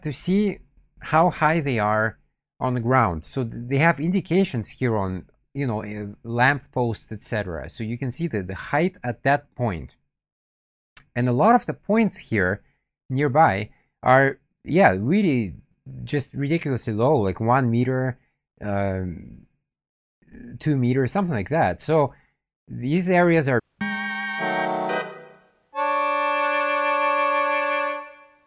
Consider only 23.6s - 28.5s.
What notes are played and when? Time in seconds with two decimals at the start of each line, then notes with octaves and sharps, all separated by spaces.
23.81 G#3 G5 A#5 C#6
24.39 D#3 F#3 A3
24.89 G4 B4 D#5
25.75 D4 C#5 A5